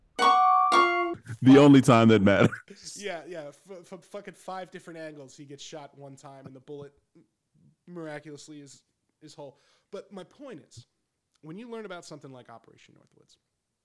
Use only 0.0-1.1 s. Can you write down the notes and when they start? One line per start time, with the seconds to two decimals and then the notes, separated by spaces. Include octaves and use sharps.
0.19 F#5 C#6 D6
0.72 F4 F5 C#6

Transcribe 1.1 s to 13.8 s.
the only time that matters. yeah, yeah. F- from fucking five different angles, he gets shot one time, and the bullet miraculously is is whole. But my point is, when you learn about something like Operation Northwoods,